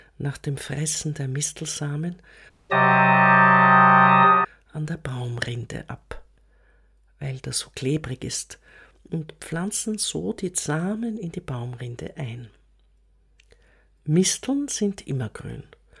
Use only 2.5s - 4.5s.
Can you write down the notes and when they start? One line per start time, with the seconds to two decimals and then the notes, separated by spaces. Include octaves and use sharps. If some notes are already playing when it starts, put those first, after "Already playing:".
2.71 C3 F#3 G4 D#5 A5 D#6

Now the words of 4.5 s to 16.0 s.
an der Baumrinde ab, weil das so klebrig ist, und pflanzen so die Samen in die Baumrinde ein. Misteln sind immergrün